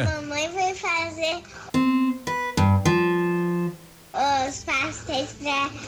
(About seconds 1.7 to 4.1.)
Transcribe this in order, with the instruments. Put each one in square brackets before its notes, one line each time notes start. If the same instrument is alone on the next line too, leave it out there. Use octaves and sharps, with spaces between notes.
[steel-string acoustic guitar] C4
B4
G2
F3